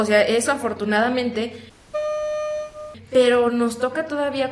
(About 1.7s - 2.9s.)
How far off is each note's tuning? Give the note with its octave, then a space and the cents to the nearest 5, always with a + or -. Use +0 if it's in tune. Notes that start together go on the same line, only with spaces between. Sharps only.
D#5 -45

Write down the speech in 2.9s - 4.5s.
pero nos toca todavía